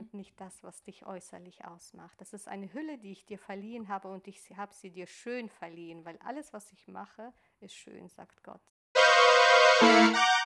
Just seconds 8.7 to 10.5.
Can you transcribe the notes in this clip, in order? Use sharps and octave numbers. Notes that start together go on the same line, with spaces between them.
B4 C5 D#5 F5 C#6 G6
A3 A#3 E4 F5 B5 C#7
F#5 A#5 D6 G6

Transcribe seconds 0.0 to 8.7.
und nicht das, was dich äußerlich ausmacht. Das ist eine Hülle, die ich dir verliehen habe und ich habe sie dir schön verliehen, weil alles, was ich mache, ist schön, sagt Gott.